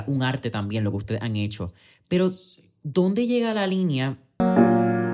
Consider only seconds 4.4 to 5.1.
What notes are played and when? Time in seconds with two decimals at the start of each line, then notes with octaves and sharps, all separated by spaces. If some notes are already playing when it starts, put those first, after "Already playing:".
Already playing: F#3 A#3
4.56 A#2